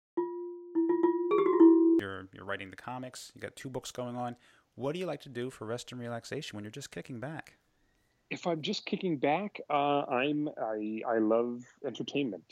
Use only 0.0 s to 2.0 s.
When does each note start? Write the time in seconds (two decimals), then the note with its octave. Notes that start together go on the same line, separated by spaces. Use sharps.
0.17 F4
0.75 E4
0.89 F4
1.03 F4
1.31 G#4
1.38 G4
1.46 F#4
1.53 F4
1.60 E4